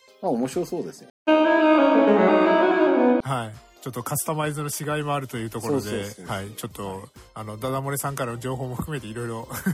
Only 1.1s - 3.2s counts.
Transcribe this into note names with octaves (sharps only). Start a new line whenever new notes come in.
D#4
E4
D#4
C#4
A3
G#3
F#3
D#4
E4
F#4
E4
D#4
C#4
B3